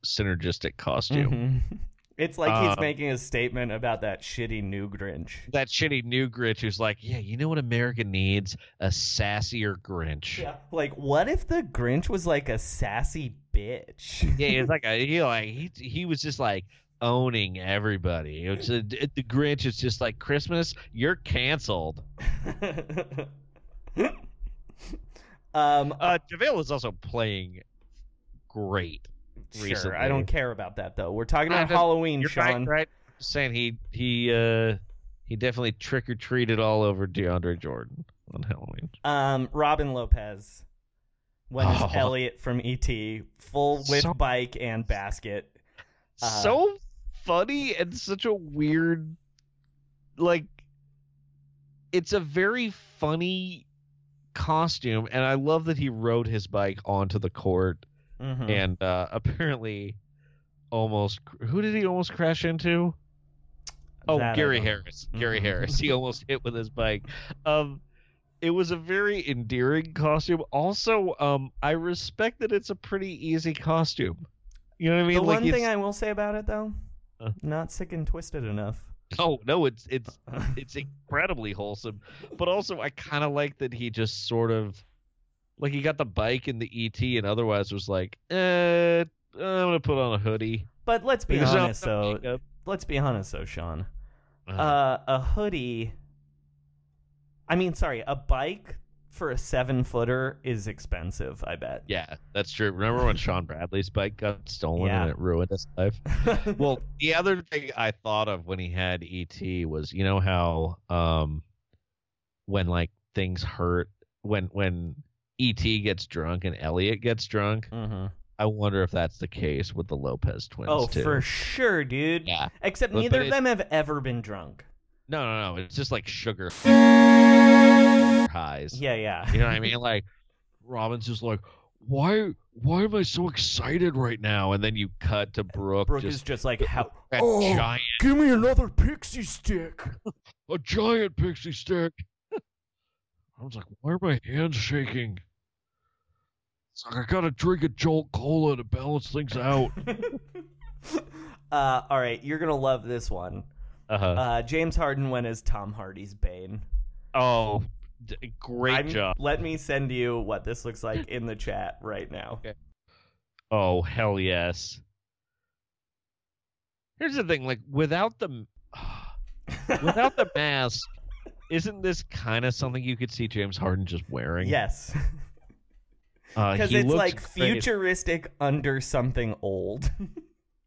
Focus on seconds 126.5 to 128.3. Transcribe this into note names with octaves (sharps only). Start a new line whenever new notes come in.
A#3 C#4